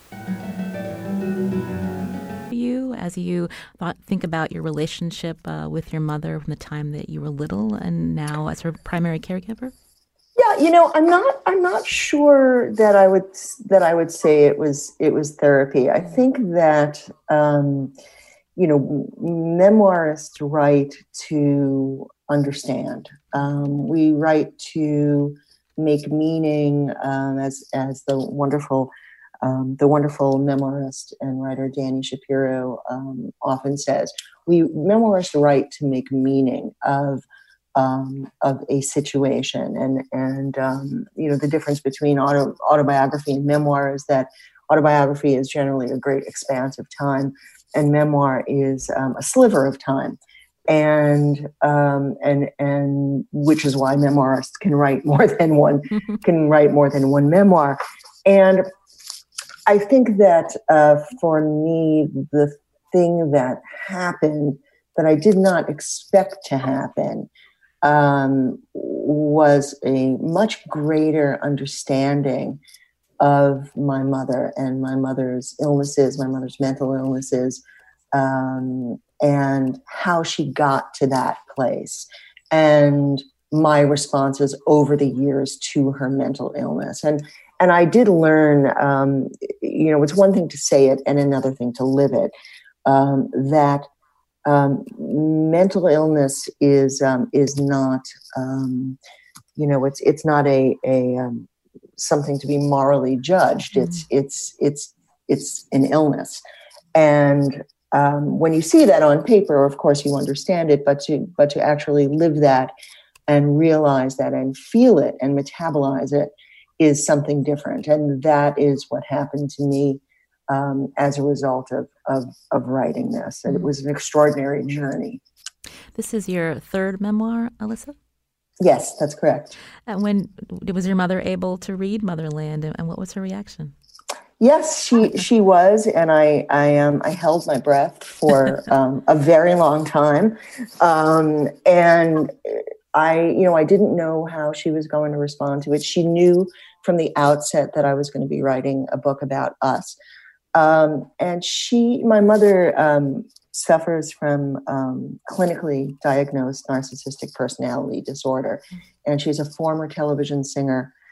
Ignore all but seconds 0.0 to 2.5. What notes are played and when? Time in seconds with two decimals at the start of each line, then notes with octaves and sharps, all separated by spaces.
0.12 A2 F#5
0.27 F#3 F#5
0.43 A3 E5
0.58 A3 E5
0.73 A2 D5
0.84 C#5
0.90 E3
1.05 G3 A4
1.21 G3 F#4
1.36 B2 F#4
1.51 F#3 E4
1.67 F#2 D4
1.82 C#3 C#4
1.98 A3 B3
2.13 C#3 C#4
2.29 A3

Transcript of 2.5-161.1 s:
you as you thought, think about your relationship uh, with your mother from the time that you were little and now as her primary caregiver? Yeah, you know, I'm not I'm not sure that I would that I would say it was it was therapy. I think that um, you know, memoirists write to understand. Um, we write to make meaning, um, as as the wonderful um, the wonderful memoirist and writer Dani Shapiro um, often says. We memoirists write to make meaning of um, of a situation. And and um, you know the difference between auto, autobiography and memoir is that autobiography is generally a great expanse of time, and memoir is um, a sliver of time. And um, and and which is why memoirists can write more than one can write more than one memoir. And I think that uh, for me, the thing that happened that I did not expect to happen um, was a much greater understanding of my mother and my mother's illnesses, my mother's mental illnesses, um, and how she got to that place, and my responses over the years to her mental illness. And and I did learn, um, you know, it's one thing to say it and another thing to live it. Um, that um, mental illness is um, is not um, you know it's it's not a a um, something to be morally judged. Mm. It's it's it's it's an illness, and um, when you see that on paper, of course you understand it. But to but to actually live that and realize that and feel it and metabolize it is something different, and that is what happened to me um, as a result of, of, of writing this. And it was an extraordinary journey. This is your third memoir, Elissa? Yes, that's correct. And when was your mother able to read Motherland, and what was her reaction? Yes, she she was, and I I um I held my breath for um, a very long time, um, and I you know I didn't know how she was going to respond to it. She knew from the outset that I was going to be writing a book about us, um, and she, my mother, um, suffers from um, clinically diagnosed narcissistic personality disorder, and she's a former television singer.